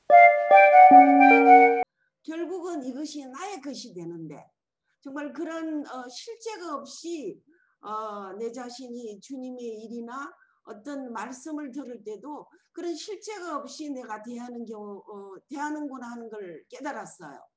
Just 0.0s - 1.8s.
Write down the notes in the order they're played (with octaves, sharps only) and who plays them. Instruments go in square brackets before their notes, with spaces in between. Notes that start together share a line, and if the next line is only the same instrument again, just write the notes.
[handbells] D5 [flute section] F5
[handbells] D5 [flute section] G5
[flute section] F#5
[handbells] C#4 [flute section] F#5
[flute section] G5
[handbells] A#4
[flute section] F#5